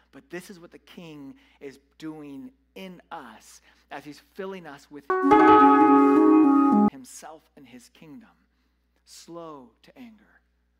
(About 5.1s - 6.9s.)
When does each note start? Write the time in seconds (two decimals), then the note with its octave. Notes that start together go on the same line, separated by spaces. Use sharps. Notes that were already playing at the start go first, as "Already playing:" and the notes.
Already playing: F#4
5.23 C#4
5.31 D#4 G#4
5.39 F#4
5.47 G#4
5.60 C#4
5.81 D#4
5.88 C#4
6.17 D#4
6.44 C#4
6.73 G#3